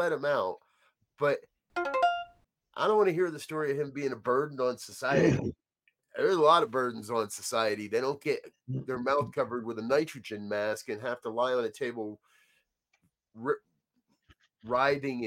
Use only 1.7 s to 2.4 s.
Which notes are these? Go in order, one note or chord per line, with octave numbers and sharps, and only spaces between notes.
F4
C#4
C5
F5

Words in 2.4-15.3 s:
I don't want to hear the story of him being a burden on society. There's a lot of burdens on society. They don't get their mouth covered with a nitrogen mask and have to lie on a table writhing